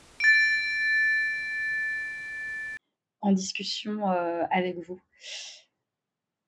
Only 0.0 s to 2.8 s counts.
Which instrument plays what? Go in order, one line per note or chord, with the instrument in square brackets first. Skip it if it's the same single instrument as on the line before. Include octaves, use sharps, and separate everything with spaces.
[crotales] A6 D7